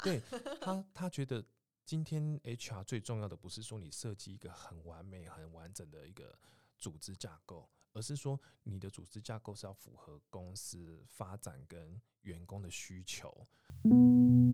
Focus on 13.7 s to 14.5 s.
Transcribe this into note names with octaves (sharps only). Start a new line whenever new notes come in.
A3
B2 B3
B2